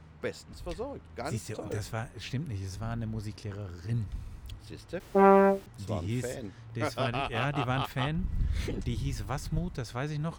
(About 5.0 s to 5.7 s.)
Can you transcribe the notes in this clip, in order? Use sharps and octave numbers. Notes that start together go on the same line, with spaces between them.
G3